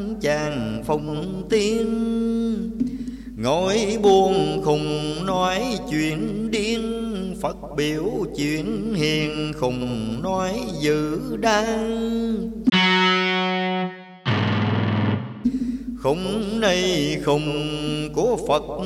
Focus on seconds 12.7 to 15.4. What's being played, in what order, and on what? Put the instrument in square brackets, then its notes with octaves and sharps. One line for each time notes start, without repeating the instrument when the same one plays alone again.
[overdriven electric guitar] F#3
B1 G#2